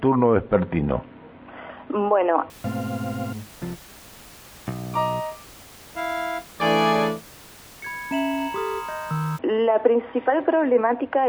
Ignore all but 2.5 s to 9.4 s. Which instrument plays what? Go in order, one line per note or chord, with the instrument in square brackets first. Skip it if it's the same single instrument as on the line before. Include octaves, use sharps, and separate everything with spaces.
[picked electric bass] G#2 A3 [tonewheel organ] B2 C4 F5
[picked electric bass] C2 C3 F3
[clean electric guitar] B1
[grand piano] D#5 A#5 D6
[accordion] E4 F5
[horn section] C#3 D5 G#5 [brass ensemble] E3 A3 D4 [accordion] G#4
[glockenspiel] B5 G#6 C#7
[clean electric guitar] C#4 E5 [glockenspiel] A#5 E7 F#7
[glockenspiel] A#5 F#7
[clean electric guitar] G4 A4 [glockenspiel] C6 D#6 F6
[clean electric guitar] D#5 [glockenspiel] G6
[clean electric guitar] D#3 [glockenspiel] E6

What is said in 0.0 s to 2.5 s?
turno vespertino. Bueno,